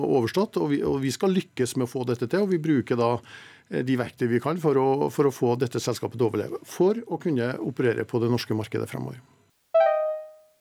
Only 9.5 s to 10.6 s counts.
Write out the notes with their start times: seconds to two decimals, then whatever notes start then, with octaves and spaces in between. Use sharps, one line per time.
9.74 E5
9.80 G5
9.86 D#5